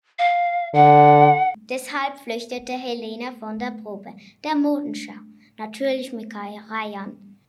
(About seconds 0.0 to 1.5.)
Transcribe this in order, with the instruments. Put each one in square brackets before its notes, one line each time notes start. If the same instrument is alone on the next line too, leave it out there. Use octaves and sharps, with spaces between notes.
[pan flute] F5
[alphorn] D3 [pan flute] F#5